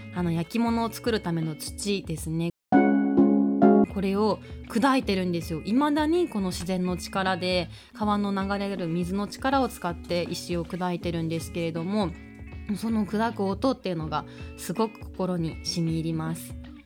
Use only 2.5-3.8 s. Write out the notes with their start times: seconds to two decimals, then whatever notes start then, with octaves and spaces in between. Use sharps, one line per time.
2.72 G#3 C#4 F4 F#5
3.17 G#3 C#4 F4
3.62 G#3 C#4 F#4 F5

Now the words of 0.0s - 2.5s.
あの焼き物を作るための土ですね。